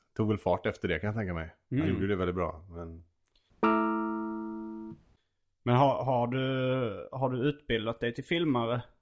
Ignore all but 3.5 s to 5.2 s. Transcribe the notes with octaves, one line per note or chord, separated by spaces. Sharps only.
A3 E4 A#5 D6 E6 F6